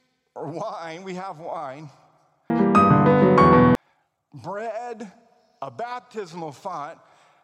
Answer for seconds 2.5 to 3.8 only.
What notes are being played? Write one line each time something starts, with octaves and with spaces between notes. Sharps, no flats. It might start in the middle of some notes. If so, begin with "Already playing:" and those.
Already playing: E3 A#3
G3
G2 D#6
D3
B3
F#3
E2 C#6
B2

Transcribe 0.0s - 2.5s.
or wine, we have wine